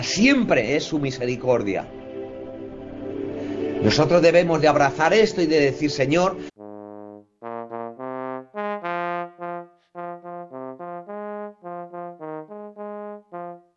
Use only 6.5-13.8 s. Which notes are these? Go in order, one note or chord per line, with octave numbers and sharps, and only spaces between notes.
G#2
A#2
A#2
C3
G#3
F3
F3
F3
F3
C3
F3
G#3
F3
F3
D#3
G#3
G#3
F3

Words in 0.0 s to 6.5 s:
siempre es su misericordia. Nosotros debemos de abrazar esto y de decir, Señor,